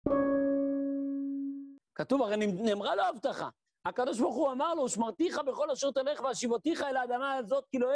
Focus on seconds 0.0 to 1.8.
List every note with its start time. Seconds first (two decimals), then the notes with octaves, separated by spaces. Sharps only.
0.06 C#4 C#5 D5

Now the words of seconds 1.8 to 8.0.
כתוב, הרי נאמרה לו הבטחה. הקדוש ברוך הוא אמר לו, שמרתיך בכל אשר תלך והשיבותיך אל האדמה הזאת, כי לא